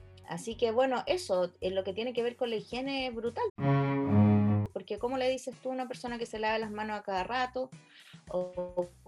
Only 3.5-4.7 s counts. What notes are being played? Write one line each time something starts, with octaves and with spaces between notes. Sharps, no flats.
C#3
G#2